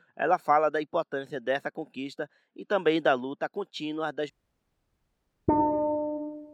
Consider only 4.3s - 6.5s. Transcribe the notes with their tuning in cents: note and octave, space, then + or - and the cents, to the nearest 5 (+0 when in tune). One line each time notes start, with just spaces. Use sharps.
D4 +40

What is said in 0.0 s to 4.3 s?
ela fala da importância dessa conquista e também da luta contínua das